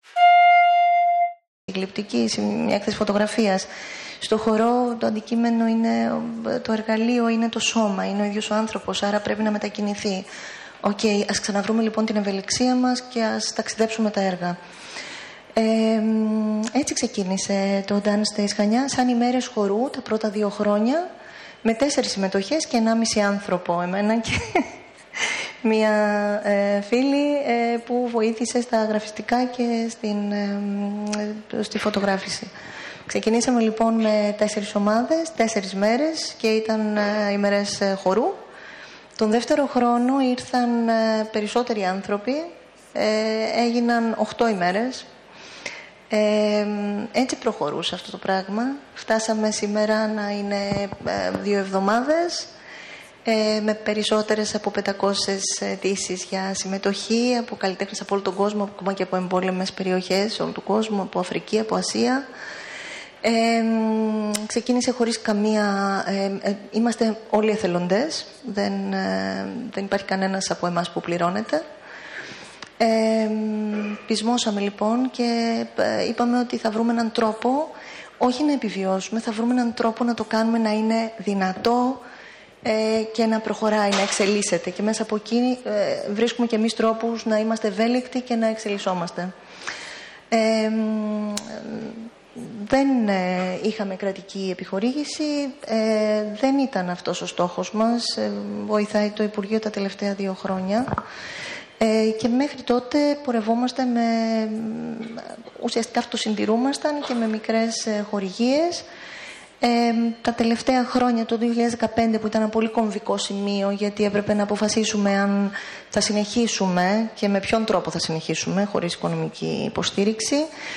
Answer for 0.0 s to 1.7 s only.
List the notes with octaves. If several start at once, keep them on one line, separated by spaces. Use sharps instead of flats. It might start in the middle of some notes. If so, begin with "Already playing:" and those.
F5